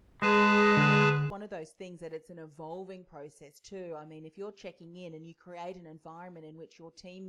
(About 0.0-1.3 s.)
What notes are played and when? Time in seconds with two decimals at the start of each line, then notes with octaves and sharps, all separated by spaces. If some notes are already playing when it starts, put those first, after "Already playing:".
0.22 G#3 G#4 B4 A5
0.77 D3